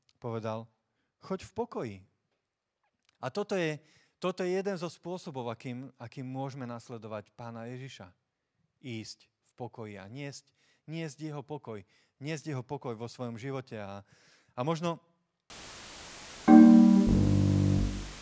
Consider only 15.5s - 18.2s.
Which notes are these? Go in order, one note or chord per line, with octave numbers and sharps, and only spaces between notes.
G3 A#3 D#4
G1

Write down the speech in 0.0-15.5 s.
povedal, choď v pokoji. A toto je toto je jeden zo spôsobov, akým, akým môžeme nasledovať pána Ježiša. Ísť v pokoji a niesť, niesť jeho pokoj. Niesť jeho pokoj vo svojom živote. A, a možno,